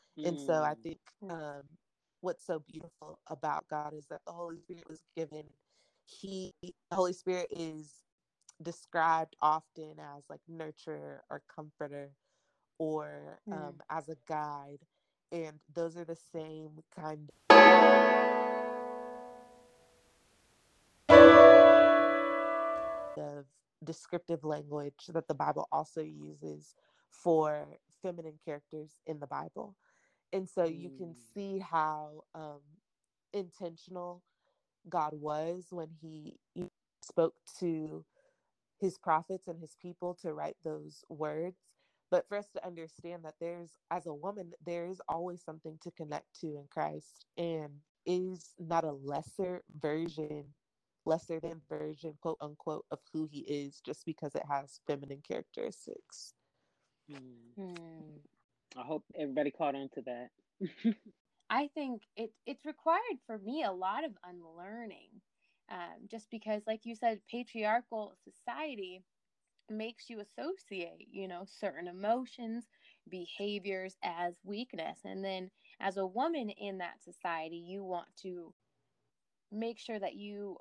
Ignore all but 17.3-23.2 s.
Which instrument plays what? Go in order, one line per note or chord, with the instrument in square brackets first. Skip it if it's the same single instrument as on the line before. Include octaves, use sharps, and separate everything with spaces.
[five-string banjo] A3 B3 C#5
[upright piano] D4 E4 B4 C#5 D5